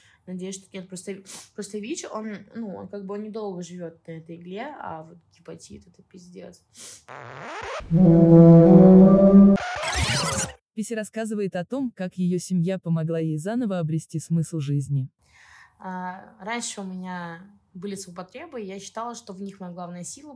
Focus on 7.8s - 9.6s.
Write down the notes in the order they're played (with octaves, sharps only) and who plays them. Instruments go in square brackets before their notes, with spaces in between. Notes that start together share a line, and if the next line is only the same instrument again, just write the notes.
[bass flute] E3
F#3
E3
E3
F#3
G3
G3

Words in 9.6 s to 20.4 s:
Пися рассказывает о том, как ее семья помогла ей заново обрести смысл жизни. А, раньше у меня были злоупотребы, и я считала, что в них моя главная сила,